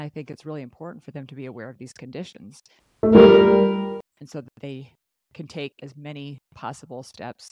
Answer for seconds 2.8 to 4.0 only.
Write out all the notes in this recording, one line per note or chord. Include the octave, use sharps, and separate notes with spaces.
A3
G3 A#4